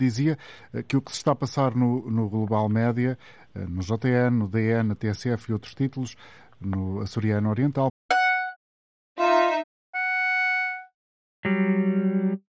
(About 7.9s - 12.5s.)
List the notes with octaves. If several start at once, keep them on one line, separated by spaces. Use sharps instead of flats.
F#5
D#4 F4 E5
F#5
F#3 G3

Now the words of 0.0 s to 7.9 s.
dizia eh, que o que se está a passar no, no Global Média, eh, no JN, no DN, na TSF e outros títulos, no Açoriano Oriental,